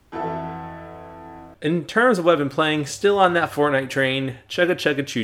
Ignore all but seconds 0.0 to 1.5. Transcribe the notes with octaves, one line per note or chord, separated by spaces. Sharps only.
F2 E3 F#4 A4 E5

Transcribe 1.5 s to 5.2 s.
In terms of what I've been playing, still on that Fortnite train, chugga chugga choo